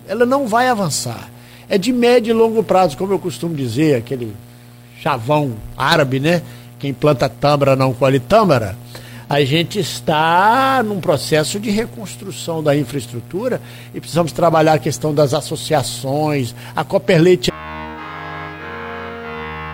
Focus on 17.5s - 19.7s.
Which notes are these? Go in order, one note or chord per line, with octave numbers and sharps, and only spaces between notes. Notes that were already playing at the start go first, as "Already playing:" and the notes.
Already playing: D#2 D#3
A#3
F2 D#3 G#4
F2 C#3 F3 A#3
D#2 D#3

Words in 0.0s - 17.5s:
ela não vai avançar. É de médio e longo prazo, como eu costumo dizer, aquele chavão árabe, né? Quem planta tâmara não colhe tâmara a gente está num processo de reconstrução da infraestrutura e precisamos trabalhar a questão das associações. A Cooperleite